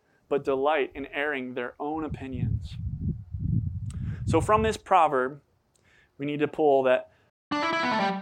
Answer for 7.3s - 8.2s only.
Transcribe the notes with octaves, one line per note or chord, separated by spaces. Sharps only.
D4
E4
E4
B3
A3
G3